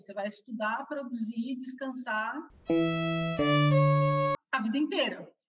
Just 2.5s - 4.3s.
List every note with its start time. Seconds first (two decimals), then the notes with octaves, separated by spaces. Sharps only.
2.70 E3 E5
3.39 D3 D5
3.73 C#5